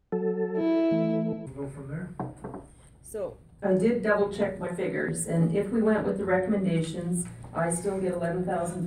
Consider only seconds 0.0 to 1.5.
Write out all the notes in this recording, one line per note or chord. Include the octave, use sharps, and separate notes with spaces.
F#3 A4
E4
E3 A3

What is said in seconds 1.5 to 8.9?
go from there. So, I did double check my figures, and if we went with the recommendations, I still get eleven thousand